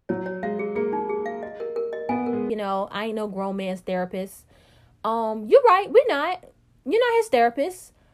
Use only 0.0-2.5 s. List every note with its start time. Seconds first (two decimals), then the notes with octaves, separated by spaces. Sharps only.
0.09 F#3 C#5
0.26 C#5
0.43 G#3 F5
0.59 G#4
0.75 A#3 G#4
0.93 D#4
1.09 G#4
1.26 F5
1.43 D#5
1.60 A#4
1.76 A#4
1.93 D#5
2.09 B3 G#5
2.26 A#4
2.33 G#3